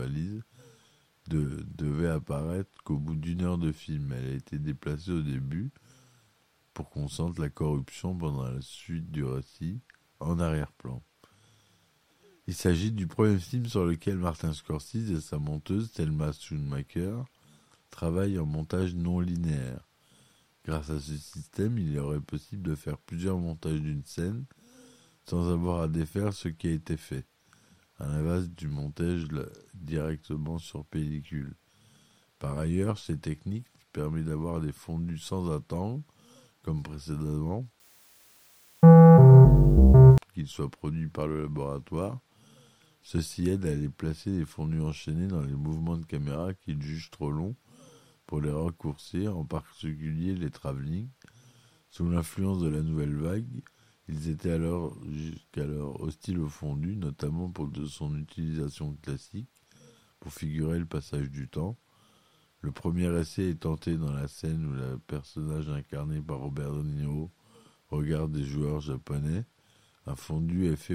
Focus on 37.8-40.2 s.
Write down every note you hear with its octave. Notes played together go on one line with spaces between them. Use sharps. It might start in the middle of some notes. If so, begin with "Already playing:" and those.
E3
C3
G1
C2
C3